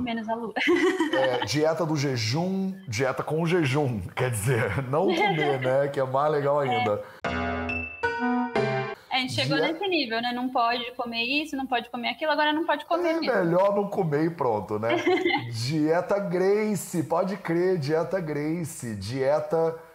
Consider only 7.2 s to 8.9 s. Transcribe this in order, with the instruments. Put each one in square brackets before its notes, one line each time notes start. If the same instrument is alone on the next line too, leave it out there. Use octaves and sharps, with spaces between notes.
[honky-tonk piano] B1 [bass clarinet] E2
[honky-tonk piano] E7
A#4 F#6
[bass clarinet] B3
[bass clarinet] C3 [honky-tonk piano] G#3 A3 G4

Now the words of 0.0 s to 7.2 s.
Menos a lua. É, dieta do jejum, dieta com jejum. Quer dizer, não comer, né? Que é mais legal ainda.